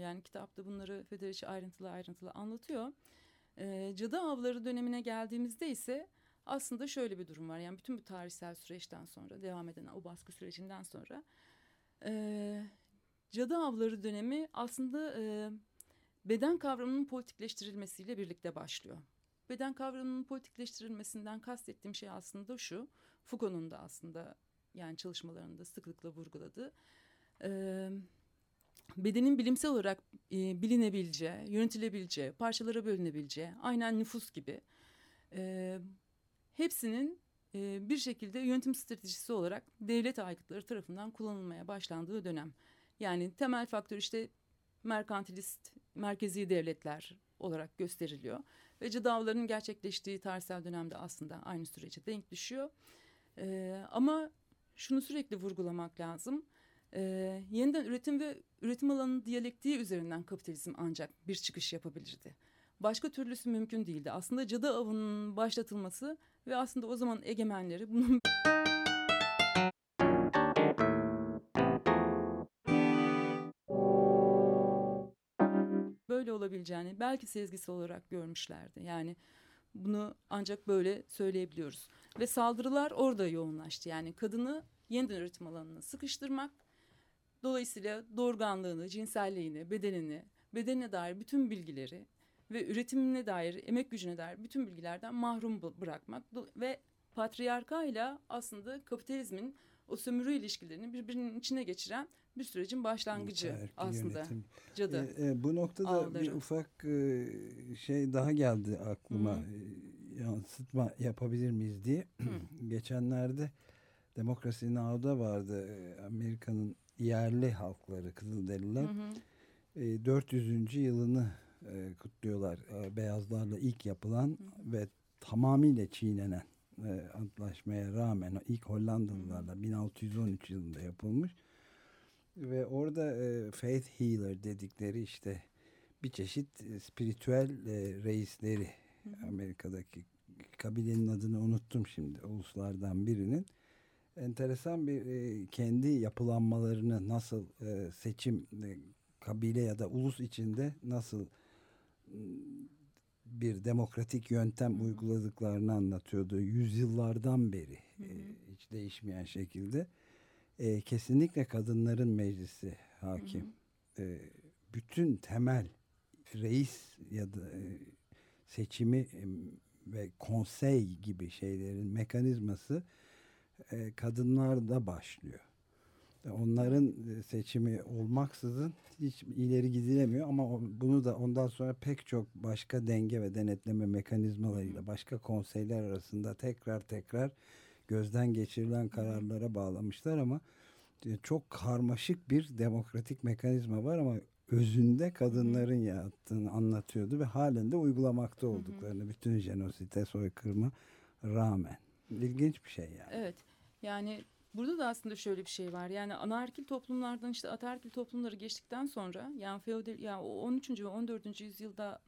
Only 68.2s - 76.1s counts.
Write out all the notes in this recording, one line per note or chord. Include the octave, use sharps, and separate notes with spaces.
G5
D#4
G5
F#5
E5
A5
F5
F#3
A#1 F#2 A#2 D#3 C#4 C#5
D#2 D4 G4 C#5 A5 A#5
D3 D#3 F#3 G#3 C#4 D4
D#2 A2 E5
A1 C3 B3
E2 F3 A3 F#4 G#4 A#5
D3 E3 B3 D4 G4
D2 B2 G3 G4 C#5
G3 C#4 D#4 F4 G4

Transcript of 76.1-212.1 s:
böyle olabileceğini belki sezgisi olarak görmüşlerdi. Yani bunu ancak böyle söyleyebiliyoruz. Ve saldırılar orada yoğunlaştı. Yani kadını yeniden üretim alanına sıkıştırmak. Dolayısıyla doğurganlığını, cinselliğini, bedenini, bedenine dair bütün bilgileri ve üretimine dair, emek gücüne dair bütün bilgilerden mahrum bı- bırakmak ve patriarkayla aslında kapitalizmin o sömürü ilişkilerini birbirinin içine geçiren bir sürecin başlangıcı Erkek aslında yönetim. cadı. E, e, bu noktada ağları. bir ufak e, şey daha geldi aklıma. Hı. E, yansıtma yapabilir miyiz diye. Geçenlerde Demokrasi Now'da vardı. E, Amerika'nın yerli halkları Kızılderililer. Hı hı. E, 400. yılını e, kutluyorlar. E, beyazlarla ilk yapılan ve tamamıyla çiğnenen e, antlaşmaya rağmen ilk Hollandalılarla 1613 yılında yapılmış. Ve orada e, faith healer dedikleri işte bir çeşit e, spiritüel e, reisleri Amerika'daki kabilenin adını unuttum şimdi uluslardan birinin enteresan bir e, kendi yapılanmalarını nasıl e, seçim e, kabile ya da ulus içinde nasıl bir demokratik yöntem uyguladıklarını anlatıyordu. Yüzyıllardan beri e, hiç değişmeyen şekilde. E, kesinlikle kadınların meclisi hakim. E, bütün temel reis ya da e, seçimi e, ve konsey gibi şeylerin mekanizması e, kadınlarda başlıyor. Onların e, seçimi olmaksızın hiç ileri gidilemiyor ama bunu da ondan sonra pek çok başka denge ve denetleme mekanizmalarıyla başka konseyler arasında tekrar tekrar gözden geçirilen kararlara bağlamışlar ama e, çok karmaşık bir demokratik mekanizma var ama özünde kadınların yaptığını anlatıyordu ve halen de uygulamakta olduklarını bütün jenosite soykırıma rağmen. İlginç bir şey yani. Evet. Yani burada da aslında şöyle bir şey var. Yani anaerkil toplumlardan işte ataerkil toplumları geçtikten sonra yani feodal yani o 13. ve 14. yüzyılda